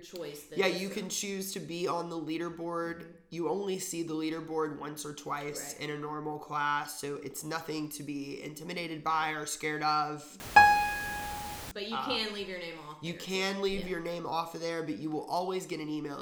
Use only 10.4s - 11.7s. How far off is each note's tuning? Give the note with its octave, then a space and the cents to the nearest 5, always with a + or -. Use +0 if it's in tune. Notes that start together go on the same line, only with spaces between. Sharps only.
G#5 -5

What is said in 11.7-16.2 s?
But you Uh, can leave your name off. You can leave Yeah. your name off of there, but you will always get an email